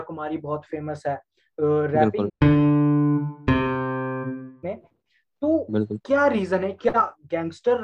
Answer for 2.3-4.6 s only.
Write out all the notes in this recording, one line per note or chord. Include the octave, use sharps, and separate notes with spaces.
D3
C3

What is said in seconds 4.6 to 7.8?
में तो क्या रीजन है? क्या गैंगस्टर